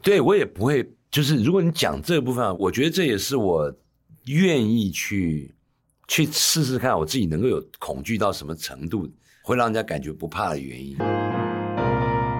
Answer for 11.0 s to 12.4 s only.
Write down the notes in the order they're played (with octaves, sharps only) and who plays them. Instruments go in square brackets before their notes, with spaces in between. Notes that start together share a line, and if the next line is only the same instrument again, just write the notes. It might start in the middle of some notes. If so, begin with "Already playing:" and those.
Already playing: [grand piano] G#2 F3 A#3 F4 G#4 C5
G#2 F3 A#3 F4
C2 A#2 G#3 A#4 D5
A#4 D5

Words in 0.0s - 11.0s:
对，我也不会，就是如果你讲这部分，我觉得这也是我愿意去去试试看，我自己能够有恐惧到什么程度，会让人家感觉不怕的原因。